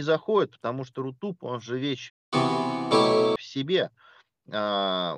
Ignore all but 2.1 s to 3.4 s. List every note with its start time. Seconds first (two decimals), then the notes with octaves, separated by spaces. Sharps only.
2.33 C3 E3 B3 F#4
2.91 B2 F#3 A3 E4 G4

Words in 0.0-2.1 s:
заходит, потому что Рутуб, он же вещь